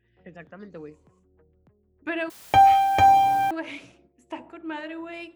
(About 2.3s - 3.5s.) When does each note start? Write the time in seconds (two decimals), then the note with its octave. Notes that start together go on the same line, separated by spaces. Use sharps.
2.54 G5
2.98 G5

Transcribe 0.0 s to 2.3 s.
Exactamente, güey. Pero,